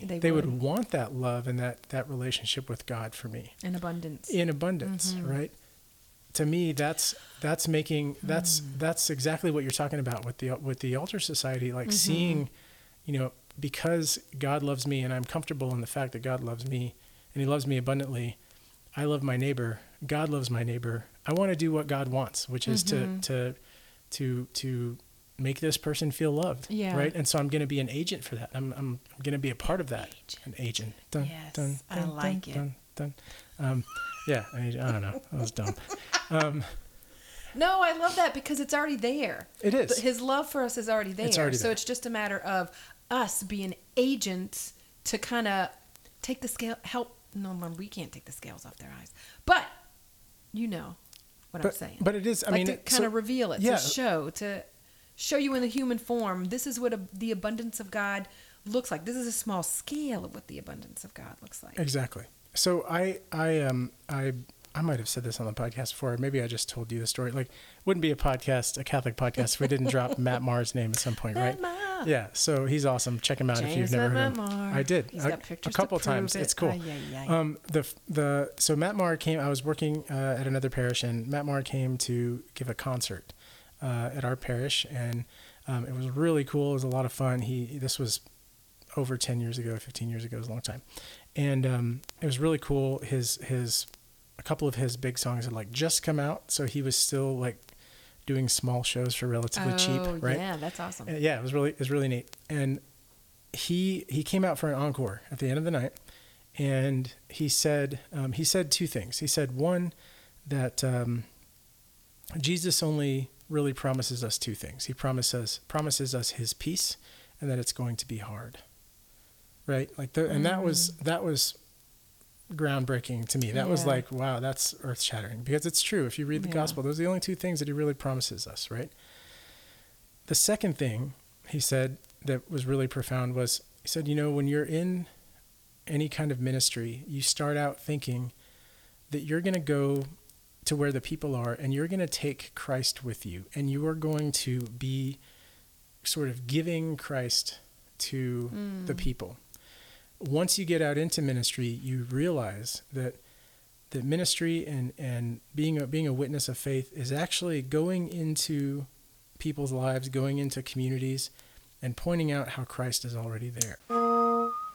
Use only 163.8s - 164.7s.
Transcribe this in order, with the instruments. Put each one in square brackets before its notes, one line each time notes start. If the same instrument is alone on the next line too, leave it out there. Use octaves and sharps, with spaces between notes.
[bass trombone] A#3 [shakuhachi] D#6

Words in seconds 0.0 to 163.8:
They would. would. want that love and that, that relationship with God for me In abundance. in abundance, Mm-hmm. right? To me, that's that's making that's Mm. that's exactly what you're talking about with the with the altar society, like Mm-hmm. seeing, you know, because God loves me and I'm comfortable in the fact that God loves me and He loves me abundantly. I love my neighbor. God loves my neighbor. I want to do what God wants, which is Mm-hmm. to to to to make this person feel loved, Yeah. right? And so I'm going to be an agent for that. I'm I'm, I'm going to be a part of that. Agent. An agent. Dun, Yes, dun, I dun, like dun, it. Dun, dun. Um, yeah, I, I don't know. That was dumb. Um, No, I love that because it's already there. It is. But His love for us is already there. It's already there. so it's just a matter of us being agents to kind of take the scale, help. No, we can't take the scales off their eyes, but you know what I'm saying. but it is. I like mean, to kind so- of reveal it, yeah. to show, to show you in the human form. This is what a, the abundance of God looks like. This is a small scale of what the abundance of God looks like. Exactly. So I I um I I might have said this on the podcast before. Maybe I just told you the story. Like, wouldn't be a podcast, a Catholic podcast, if we didn't drop Matt Maher's name at some point, right? Matt Maher. Yeah. So he's awesome. Check him out if you've never heard Matt him. Maher. I did. He's a, got pictures a couple times. it. It's cool. Ay, ay, ay. Um, the the so Matt Maher came. I was working uh, at another parish, and Matt Maher came to give a concert uh, at our parish, and um, it was really cool. It was a lot of fun. He this was over 10 years ago 15 years ago it was a long time and um, it was really cool his his a couple of his big songs had like just come out so he was still like doing small shows for relatively oh, cheap right yeah, that's awesome. Uh, yeah it was really it was really neat and he he came out for an encore at the end of the night and he said um, he said two things he said one that um, jesus only really promises us two things. He promises promises us his peace and that it's going to be hard. Right? Like the, and that was mm. that was groundbreaking to me. That was like wow that's earth shattering because it's true. If you read the Yeah. gospel those are the only two things that he really promises us right? The second thing he said that was really profound was he said, you know, when you're in any kind of ministry, you start out thinking that you're going to go to where the people are and you're going to take Christ with you and you are going to be sort of giving Christ to hmm. the people. Once you get out into ministry, you realize that that ministry and, and being a being a witness of faith is actually going into people's lives, going into communities, and pointing out how Christ is already there.